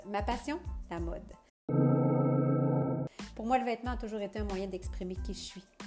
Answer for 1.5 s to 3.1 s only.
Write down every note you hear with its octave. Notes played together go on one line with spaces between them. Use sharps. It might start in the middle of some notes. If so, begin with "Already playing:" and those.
C#3 E3 B3 C4 D#4 A4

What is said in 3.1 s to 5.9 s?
Pour moi, le vêtement a toujours été un moyen d'exprimer qui je suis.